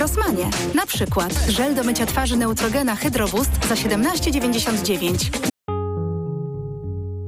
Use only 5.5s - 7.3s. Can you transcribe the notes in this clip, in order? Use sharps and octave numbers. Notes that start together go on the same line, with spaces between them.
F#2 G#4
E3
C#3
G#1
F#2